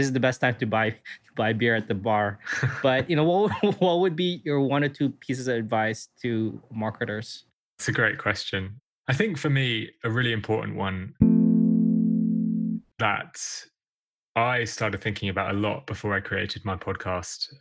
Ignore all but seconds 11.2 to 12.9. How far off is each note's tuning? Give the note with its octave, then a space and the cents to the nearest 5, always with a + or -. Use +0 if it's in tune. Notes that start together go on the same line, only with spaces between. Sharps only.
F3 -25 A3 +0 C4 -35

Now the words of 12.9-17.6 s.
that I started thinking about a lot before I created my podcast